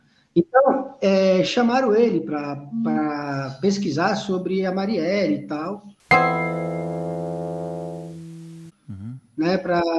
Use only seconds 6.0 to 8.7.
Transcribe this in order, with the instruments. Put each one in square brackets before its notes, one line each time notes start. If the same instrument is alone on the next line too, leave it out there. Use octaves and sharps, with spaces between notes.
[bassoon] F2 [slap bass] E3 [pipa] B3 C4 E4 [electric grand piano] C7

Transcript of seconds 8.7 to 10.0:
Uhum. Né, para